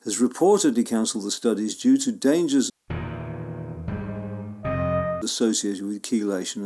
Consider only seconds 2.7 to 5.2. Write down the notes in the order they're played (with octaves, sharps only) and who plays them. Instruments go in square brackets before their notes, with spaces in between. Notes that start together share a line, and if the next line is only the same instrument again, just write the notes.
[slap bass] E2 A#2 D#3
G#2 G3
[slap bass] F2 C3 [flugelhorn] D#5